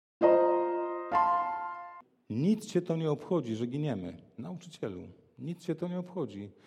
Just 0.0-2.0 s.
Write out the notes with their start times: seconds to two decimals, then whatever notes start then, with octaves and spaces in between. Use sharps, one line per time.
0.21 F4 C5 D#5 A#5
1.12 F5 A5 C6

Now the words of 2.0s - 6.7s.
nic cię to nie obchodzi, że giniemy. Nauczycielu, nic cię to nie obchodzi.